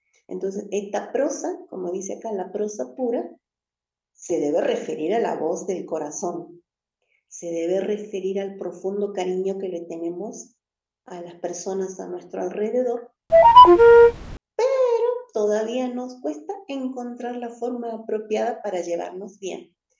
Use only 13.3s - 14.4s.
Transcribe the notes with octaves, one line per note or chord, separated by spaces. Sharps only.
E5
A#5
B5
F4
A#4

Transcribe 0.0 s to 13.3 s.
Entonces, esta prosa, como dice acá, la prosa pura, se debe referir a la voz del corazón, se debe referir al profundo cariño que le tenemos a las personas a nuestro alrededor,